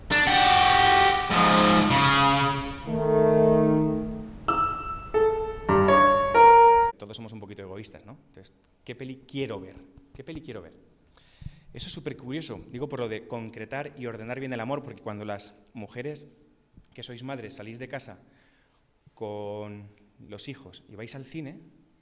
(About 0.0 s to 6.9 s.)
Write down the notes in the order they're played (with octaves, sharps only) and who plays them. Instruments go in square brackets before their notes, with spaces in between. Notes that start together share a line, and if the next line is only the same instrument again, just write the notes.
[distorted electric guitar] D4
F#4 G4
G#2 F3
C#3
[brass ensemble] D#3 A3
[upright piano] E6
A4
G2
C#5
A#4